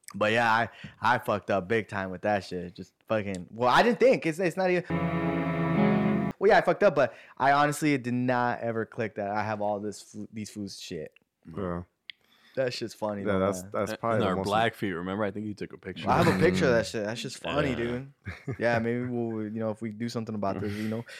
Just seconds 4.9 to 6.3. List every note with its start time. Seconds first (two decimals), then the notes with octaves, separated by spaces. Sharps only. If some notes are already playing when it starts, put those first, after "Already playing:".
Already playing: F2 C#3 E3
5.74 F#3 G#3